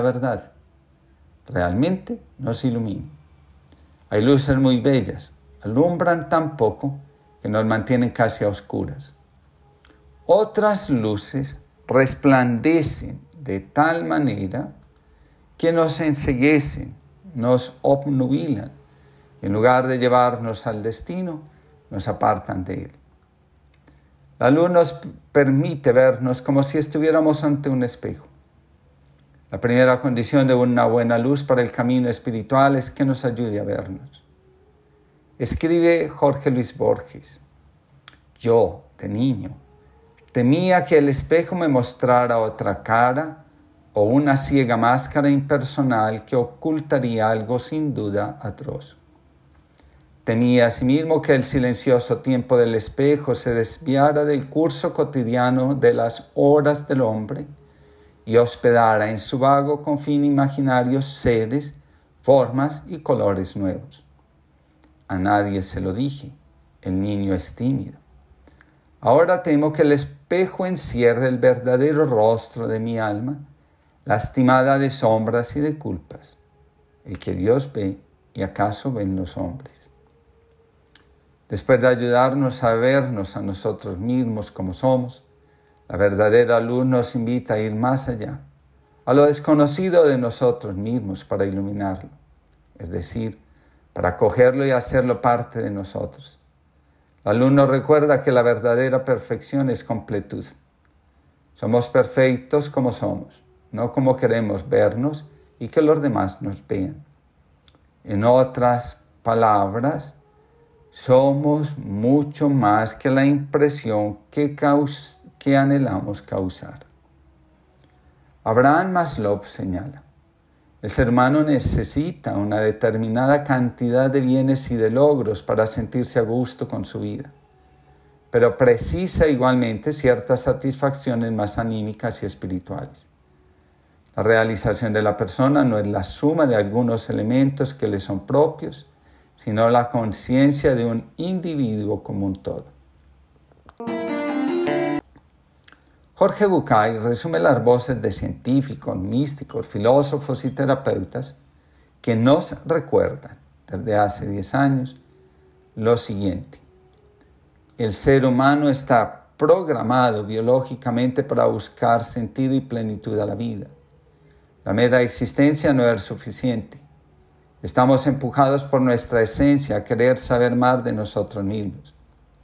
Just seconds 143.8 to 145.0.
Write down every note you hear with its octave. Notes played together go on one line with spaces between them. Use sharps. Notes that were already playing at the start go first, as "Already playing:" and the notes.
Already playing: A#3
E4
D4
C4
F4
D3 E4